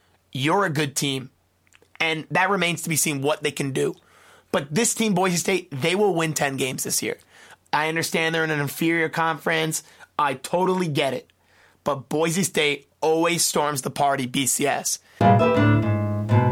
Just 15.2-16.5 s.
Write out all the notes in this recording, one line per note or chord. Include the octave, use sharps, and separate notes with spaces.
G#2 B2 G3 G#4 B4 F5
G4 G#4 B4 E5
D2 A2 D4
G#2
G#2 B2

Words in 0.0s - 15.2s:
you're a good team. And that remains to be seen what they can do. But this team, Boise State, they will win 10 games this year. I understand they're in an inferior conference. I totally get it. But Boise State always storms the party BCS.